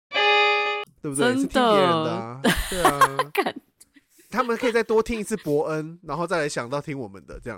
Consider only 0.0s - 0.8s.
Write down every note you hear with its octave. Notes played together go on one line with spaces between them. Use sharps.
G#4 D5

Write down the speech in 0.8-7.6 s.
对不对？是听别人的啊，对啊。他们可以再多听一次博恩， 然后再来想到听我们的这样。